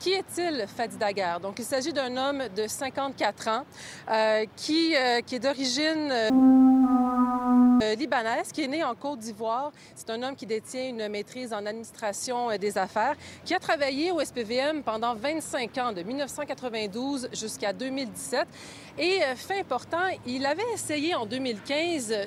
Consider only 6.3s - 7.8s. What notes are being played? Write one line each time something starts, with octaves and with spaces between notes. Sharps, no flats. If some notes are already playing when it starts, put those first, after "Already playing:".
Already playing: C4
B3